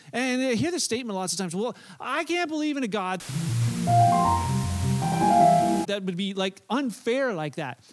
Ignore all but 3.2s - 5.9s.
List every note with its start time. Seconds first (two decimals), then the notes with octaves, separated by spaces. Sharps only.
3.29 C#3
3.34 E3
3.49 A#2
3.68 F3 A#3
3.87 A#2 F5
4.00 G5
4.06 F3 A#3
4.12 C6
4.25 F2 A#5
4.45 C3 G3
4.63 F2
4.82 C3 G3
5.02 E3 G5
5.12 G5
5.21 G3 A#3 E4 G#5
5.30 F5
5.40 E3 E5
5.60 G3 A#3 E4